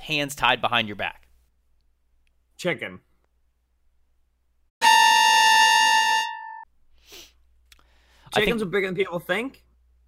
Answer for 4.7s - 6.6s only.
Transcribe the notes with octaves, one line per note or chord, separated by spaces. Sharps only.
A5 A#5